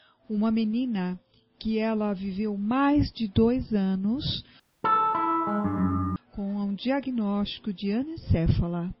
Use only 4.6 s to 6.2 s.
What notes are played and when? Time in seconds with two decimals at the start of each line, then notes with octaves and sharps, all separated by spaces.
4.84 A4
5.15 E4
5.47 G#3
5.64 G2
5.78 F#2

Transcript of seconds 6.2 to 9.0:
com um diagnóstico de anencefala,